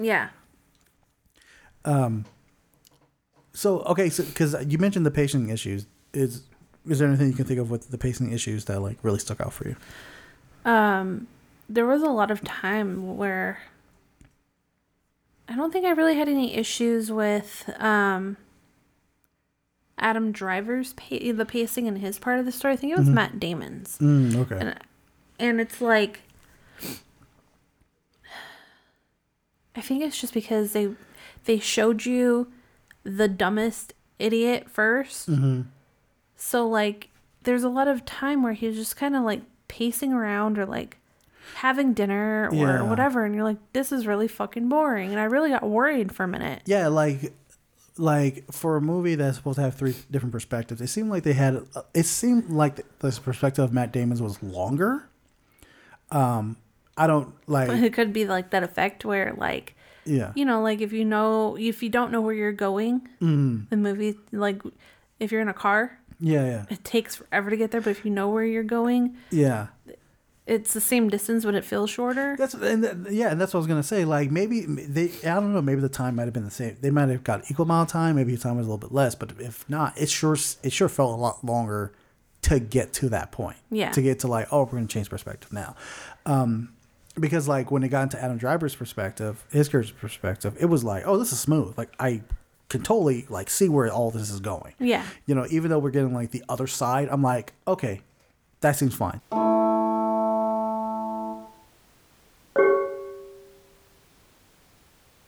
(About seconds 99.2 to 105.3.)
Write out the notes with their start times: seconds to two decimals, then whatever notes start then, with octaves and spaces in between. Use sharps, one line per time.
99.32 A3 E4
102.56 G4 C#5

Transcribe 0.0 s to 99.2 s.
Yeah. Um So okay, so because you mentioned the pacing issues, is is there anything you can think of with the pacing issues that like really stuck out for you? Um, there was a lot of time where I don't think I really had any issues with um Adam Driver's pa- the pacing in his part of the story. I think it was Matt Damon's. Mm, okay. And and it's like I think it's just because they they showed you the dumbest idiot 1st Mm-hmm. So like there's a lot of time where he's just kind of like pacing around or like having dinner or Yeah. whatever and you're like this is really fucking boring and I really got worried for a minute. yeah, like like for a movie that's supposed to have three different perspectives, it seemed like they had. It seemed like the, the perspective of Matt Damon's was longer. Um, I don't like. It could be like that effect where like Yeah. you know like if you know if you don't know where you're going Mm. the movie like if you're in a car Yeah, yeah, it takes forever to get there but if you know where you're going yeah. it's the same distance but it feels shorter That's and th- yeah, and that's what I was gonna say. Like maybe they, I don't know, maybe the time might have been the same. They might have got equal amount of time. Maybe the time was a little bit less, but if not, it sure it sure felt a lot longer to get to that point. Yeah. To get to like, oh, we're gonna change perspective now, um, because like when it got into Adam Driver's perspective, his character's perspective, it was like, oh, this is smooth. Like I can totally like see where all this is going. yeah You know, even though we're getting like the other side, I'm like, okay, that seems fine.